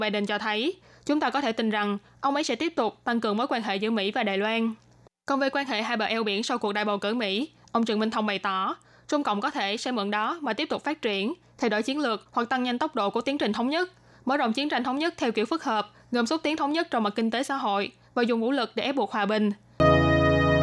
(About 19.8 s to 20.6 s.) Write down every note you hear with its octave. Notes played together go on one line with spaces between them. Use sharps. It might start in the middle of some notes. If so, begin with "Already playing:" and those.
Already playing: E2 C#3 E3 D#5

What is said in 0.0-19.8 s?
Biden cho thấy, chúng ta có thể tin rằng ông ấy sẽ tiếp tục tăng cường mối quan hệ giữa Mỹ và Đài Loan. Còn về quan hệ hai bờ eo biển sau cuộc đại bầu cử Mỹ, ông Trần Minh Thông bày tỏ, Trung Cộng có thể sẽ mượn đó mà tiếp tục phát triển, thay đổi chiến lược hoặc tăng nhanh tốc độ của tiến trình thống nhất, mở rộng chiến tranh thống nhất theo kiểu phức hợp, gồm xúc tiến thống nhất trong mặt kinh tế xã hội và dùng vũ lực để ép buộc hòa bình.